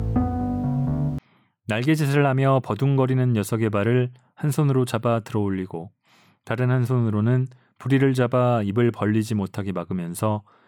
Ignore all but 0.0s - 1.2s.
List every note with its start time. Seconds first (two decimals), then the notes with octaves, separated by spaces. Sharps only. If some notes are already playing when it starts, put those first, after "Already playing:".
Already playing: A1
0.16 F2 B3
0.39 G1
0.64 C#3
0.87 D2